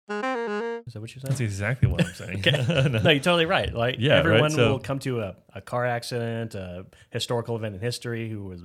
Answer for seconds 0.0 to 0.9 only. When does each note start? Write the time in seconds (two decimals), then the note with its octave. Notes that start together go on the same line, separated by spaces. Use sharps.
0.09 G#3
0.22 C4
0.35 A#3
0.48 G#3
0.61 A#3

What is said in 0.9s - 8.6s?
Is that what you're saying? That's exactly what I'm saying. no. no. you're totally right. Like yeah, everyone right? so, will come to a, a car accident, a historical event in history, who was